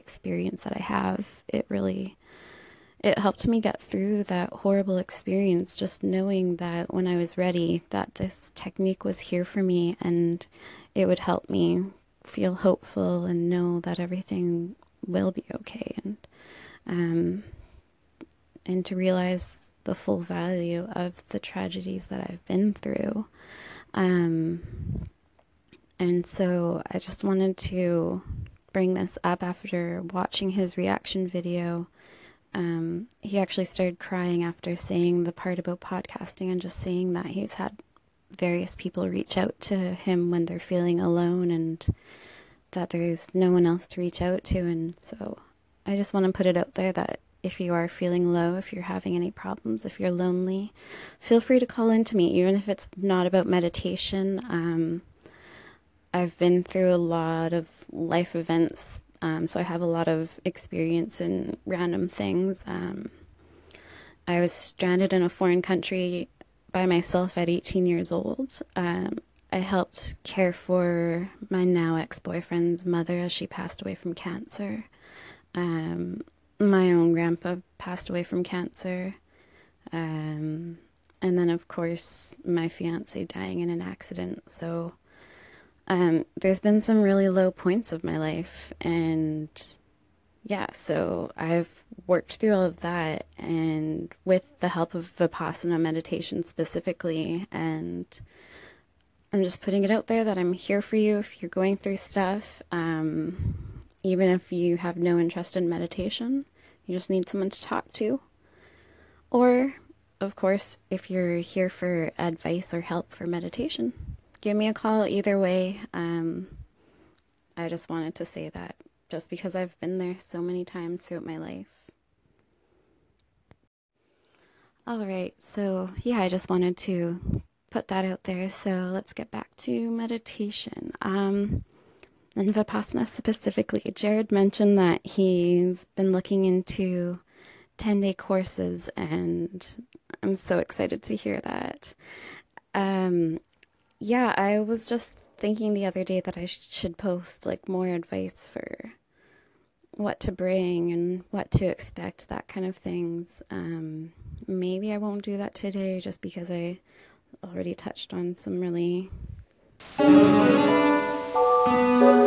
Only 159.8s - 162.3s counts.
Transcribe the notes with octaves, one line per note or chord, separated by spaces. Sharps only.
C#4 D4 G#4 D5 G#5
F#3
G#3
F#3
G#3
B3
C#4
D4
B4 E5 B5
B4 F#5 A5 D6
B3
G#4 C#5 F#5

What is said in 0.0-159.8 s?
experience that I have, it really it helped me get through that horrible experience just knowing that when I was ready that this technique was here for me and it would help me feel hopeful and know that everything will be okay. And um and to realize the full value of the tragedies that I've been through um, and so I just wanted to bring this up after watching his reaction video. Um, he actually started crying after saying the part about podcasting and just saying that he's had various people reach out to him when they're feeling alone and that there's no one else to reach out to. And so I just want to put it out there that if you are feeling low, if you're having any problems, if you're lonely, feel free to call in to me, even if it's not about meditation. Um, I've been through a lot of life events, um, so I have a lot of experience in random things. Um, I was stranded in a foreign country by myself at 18 years old. Um, I helped care for my now ex boyfriend's mother as she passed away from cancer. Um, my own grandpa passed away from cancer. Um, and then, of course, my fiance dying in an accident. So um, there's been some really low points of my life. And yeah, so I've worked through all of that and with the help of Vipassana meditation specifically. And I'm just putting it out there that I'm here for you if you're going through stuff. Um, even if you have no interest in meditation, you just need someone to talk to. Or, of course, if you're here for advice or help for meditation, give me a call either way. Um, I just wanted to say that just because I've been there so many times throughout my life. All right, so yeah, I just wanted to put that out there. So let's get back to meditation. Um, and Vipassana specifically, Jared mentioned that he's been looking into 10 day courses, and I'm so excited to hear that. Um, yeah, I was just thinking the other day that I sh- should post like more advice for what to bring and what to expect, that kind of things. Um, maybe I won't do that today just because I already touched on some really